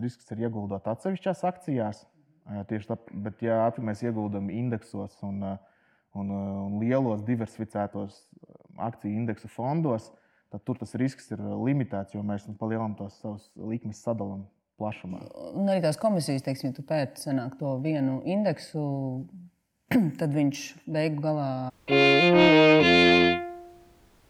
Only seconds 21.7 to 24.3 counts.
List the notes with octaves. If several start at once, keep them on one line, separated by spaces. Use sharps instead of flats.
C#3 F4
F3
D#4
D#3
F2 F4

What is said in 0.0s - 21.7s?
risks ir ieguldot atsevišķās akcijās. Tieši tāpēc, bet ja mēs ieguldam indeksos un, un, un lielos diversificētos akciju indeksu fondos, tad tur tas risks ir limitēts, jo mēs nu, palielinām tos savus likmes sadalām plašumā. Un arī tās komisijas, teiksim, ja tu pērci to vienu indeksu, tad viņš beigu galā